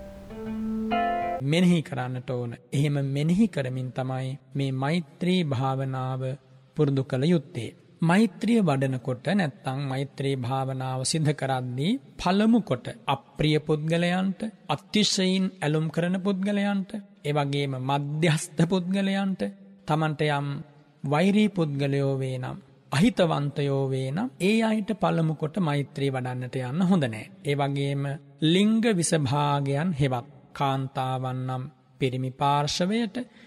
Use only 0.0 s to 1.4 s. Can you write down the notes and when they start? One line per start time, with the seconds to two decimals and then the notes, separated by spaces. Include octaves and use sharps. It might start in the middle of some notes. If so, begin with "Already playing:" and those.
Already playing: G3
0.30 A3
0.46 A3
0.91 C4 F4 B4 E5
1.22 C4